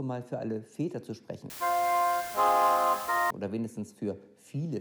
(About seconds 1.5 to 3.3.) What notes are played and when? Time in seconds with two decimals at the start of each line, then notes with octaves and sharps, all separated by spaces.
1.60 F4 C5 F5
2.34 G#3 C4 F4 G#4
3.07 F4 A#4 D#5